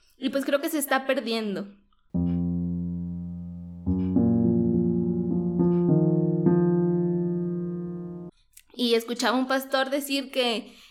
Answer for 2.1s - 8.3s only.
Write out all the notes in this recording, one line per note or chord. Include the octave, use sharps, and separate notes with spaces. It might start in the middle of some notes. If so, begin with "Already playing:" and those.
F2
F#2
A#2
F3
F3
F#3
F3
F3
D#3
F3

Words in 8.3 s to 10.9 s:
Y escuchaba un pastor decir que